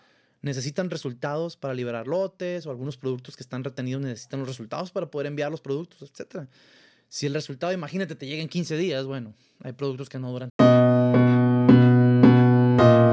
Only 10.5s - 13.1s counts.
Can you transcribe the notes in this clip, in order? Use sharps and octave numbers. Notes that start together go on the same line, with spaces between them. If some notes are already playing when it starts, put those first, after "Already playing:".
B2 D#5
B2
B2
B2
A#2 D#5